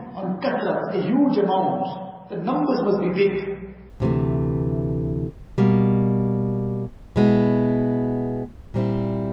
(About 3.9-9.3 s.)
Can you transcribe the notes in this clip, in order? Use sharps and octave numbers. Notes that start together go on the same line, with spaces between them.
D2 C3 E3 A3
B2 G3 A#3
B2 G#3 B3 E4
A#2 G3 C4 E4